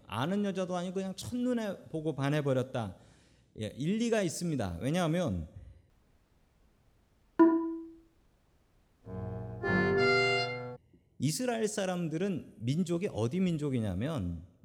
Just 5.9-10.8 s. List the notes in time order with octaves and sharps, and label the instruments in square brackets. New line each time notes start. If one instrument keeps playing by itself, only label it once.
[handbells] E4
[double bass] A#1 F#2
[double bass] G1 F#3 [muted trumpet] F4 [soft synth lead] G4
[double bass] B2 [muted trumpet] F5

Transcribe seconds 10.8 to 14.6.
이스라엘 사람들은 민족이 어디 민족이냐면